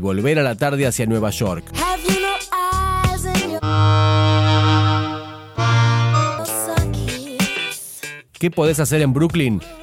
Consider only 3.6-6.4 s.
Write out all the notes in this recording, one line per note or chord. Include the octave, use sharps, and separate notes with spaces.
G#2 D#3 E6
A#2 A#3 D4 F4
D#4 D5 D#6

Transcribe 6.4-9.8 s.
¿Qué podés hacer en Brooklyn?